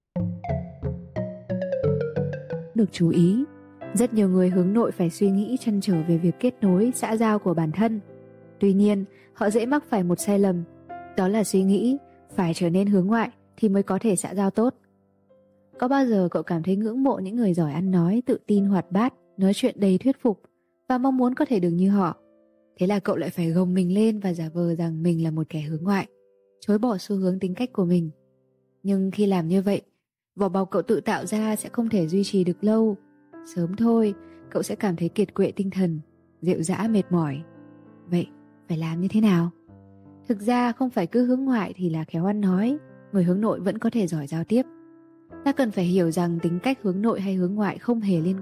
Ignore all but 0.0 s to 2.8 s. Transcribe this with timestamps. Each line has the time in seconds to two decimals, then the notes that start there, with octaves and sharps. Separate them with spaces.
0.16 G#2 F3
0.44 F5
0.49 E2 C#3 F3 E5
0.83 E2 C#3 F3
1.16 A#2 F#3 D#5
1.49 A#2 F#3 C#5
1.62 C#5
1.72 C5
1.83 G2 D3 F#3 A4
2.01 A#4
2.16 G2 D3 F#3 B4
2.33 C5
2.50 E3 B4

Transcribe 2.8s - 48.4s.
được chú ý. Rất nhiều người hướng nội phải suy nghĩ chăn trở về việc kết nối xã giao của bản thân. Tuy nhiên, họ dễ mắc phải một sai lầm, đó là suy nghĩ phải trở nên hướng ngoại thì mới có thể xã giao tốt. Có bao giờ cậu cảm thấy ngưỡng mộ những người giỏi ăn nói, tự tin hoạt bát, nói chuyện đầy thuyết phục và mong muốn có thể được như họ? Thế là cậu lại phải gồng mình lên và giả vờ rằng mình là một kẻ hướng ngoại, chối bỏ xu hướng tính cách của mình. Nhưng khi làm như vậy, vỏ bọc cậu tự tạo ra sẽ không thể duy trì được lâu. Sớm thôi, cậu sẽ cảm thấy kiệt quệ tinh thần, rượu dã mệt mỏi. Vậy, phải làm như thế nào? Thực ra không phải cứ hướng ngoại thì là khéo ăn nói, người hướng nội vẫn có thể giỏi giao tiếp. Ta cần phải hiểu rằng tính cách hướng nội hay hướng ngoại không hề liên